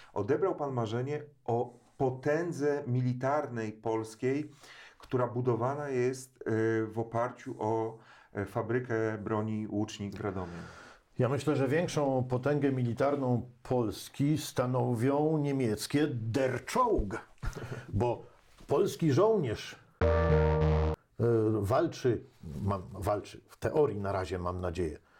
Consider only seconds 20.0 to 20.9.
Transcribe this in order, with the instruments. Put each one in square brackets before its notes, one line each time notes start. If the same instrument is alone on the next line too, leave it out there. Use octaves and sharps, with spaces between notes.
[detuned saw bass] E2 [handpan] A#4 D5
[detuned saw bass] E2
[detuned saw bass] D#2 [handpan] D#3 A#4
[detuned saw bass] D#2